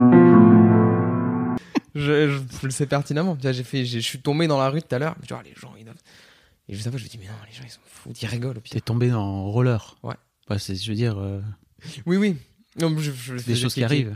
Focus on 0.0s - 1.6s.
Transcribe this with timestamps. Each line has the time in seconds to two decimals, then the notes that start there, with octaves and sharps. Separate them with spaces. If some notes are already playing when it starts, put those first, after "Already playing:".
Already playing: B2
0.12 F3
0.33 A2
0.52 A2
0.71 A3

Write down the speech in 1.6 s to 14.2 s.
je, je, je le sais pertinemment. J'ai fait, je suis tombé dans la rue tout à l'heure. Dis, oh, les gens, ils doivent. Et juste après, je me dis, mais non, les gens, ils sont fous, ils rigolent au pire. T'es tombé en roller. Ouais. Bah, c'est, je veux dire, euh, Oui, oui. Non, je, je faisais choses qui arrivent.